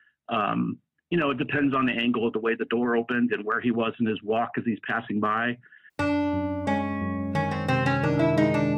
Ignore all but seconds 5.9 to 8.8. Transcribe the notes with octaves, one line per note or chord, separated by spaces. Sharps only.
F#2 D4
F#2
G#3 C#4
F#2
D#3 C#4
C4
C3 C4
C#4
D#3 D4
E4
G#3 D#4
D4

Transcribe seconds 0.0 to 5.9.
Um, you know, it depends on the angle of the way the door opened and where he was in his walk as he's passing by.